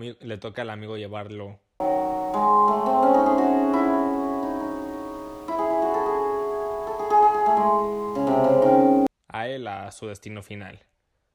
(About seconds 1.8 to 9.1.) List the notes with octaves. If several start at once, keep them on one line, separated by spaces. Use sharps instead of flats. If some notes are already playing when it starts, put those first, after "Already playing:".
Already playing: D#3 F#3
G#3
A3
C4
C#4
D#4
G#4
F#4
E4
D#4
D#4
E4
G#4
E4
F#4
A4
G#4
A4
G#4
G#4
G#4
G#4
A3
G#3
C#3
C3
C#3
D#3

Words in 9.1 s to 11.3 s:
a él a su destino final.